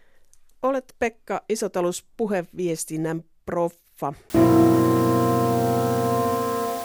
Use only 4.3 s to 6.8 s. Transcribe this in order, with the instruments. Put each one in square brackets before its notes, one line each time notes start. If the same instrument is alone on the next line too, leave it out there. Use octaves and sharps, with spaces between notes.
[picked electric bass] G2 B2 F#3 [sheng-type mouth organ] A#3 C4 [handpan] E4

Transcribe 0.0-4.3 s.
Olet Pekka Isotalus puheviestinnän proffa,